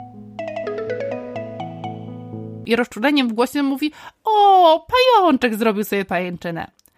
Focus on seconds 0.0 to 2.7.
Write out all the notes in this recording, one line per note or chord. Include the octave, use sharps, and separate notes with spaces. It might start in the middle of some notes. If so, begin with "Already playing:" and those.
Already playing: A2 B3 F#5
G#3
D#4 E5
D#5
E5
B3 G#4
A4
A2 B4
C#5
B3 D#5
A2 E5
E3 F#5
A2 F#5
B3
A2